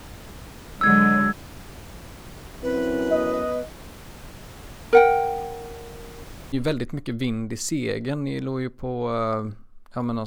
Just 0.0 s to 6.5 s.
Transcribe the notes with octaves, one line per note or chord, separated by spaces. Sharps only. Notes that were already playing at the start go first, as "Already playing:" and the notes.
D3 F#3 G#3 E6 G#6
F#2 C4 E4 B4
B3 D#5
A#4 F#5 G5